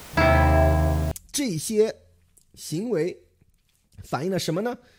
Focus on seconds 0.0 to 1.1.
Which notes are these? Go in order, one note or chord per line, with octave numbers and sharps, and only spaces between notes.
D#2 C3 E4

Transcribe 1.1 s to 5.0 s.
这些行为反映了什么呢？